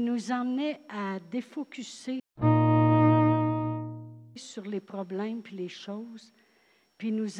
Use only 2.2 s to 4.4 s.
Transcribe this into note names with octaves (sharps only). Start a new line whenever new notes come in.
A#2 D#4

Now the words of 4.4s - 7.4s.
sur les problèmes puis les choses, puis nous